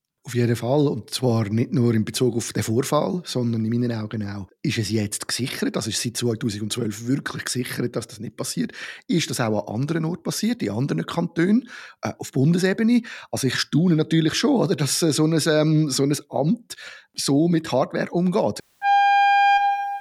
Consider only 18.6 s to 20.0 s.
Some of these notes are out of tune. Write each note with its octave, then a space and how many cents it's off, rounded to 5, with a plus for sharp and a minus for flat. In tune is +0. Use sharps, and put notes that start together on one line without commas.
G5 +40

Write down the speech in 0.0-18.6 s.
Auf jeden Fall. Und zwar nicht nur in Bezug auf den Vorfall, sondern in meinen Augen auch, ist es jetzt gesichert, das ist seit 2012 wirklich gesichert, dass das nicht passiert. Ist das auch an anderen Orten passiert, in anderen Kantonen, äh, auf Bundesebene? Also ich staune natürlich schon, oder, dass äh, so, ein, ähm, so ein Amt so mit Hardware umgeht.